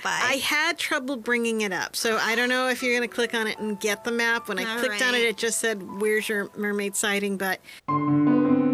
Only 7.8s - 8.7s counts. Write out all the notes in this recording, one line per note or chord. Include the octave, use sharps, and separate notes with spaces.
D3 C6
D3
B3
C4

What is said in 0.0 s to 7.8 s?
by. I had trouble bringing it up, so I don't know if you're going to click on it and get the map. When I All clicked on it, it just said, "Where's your mermaid sighting?" But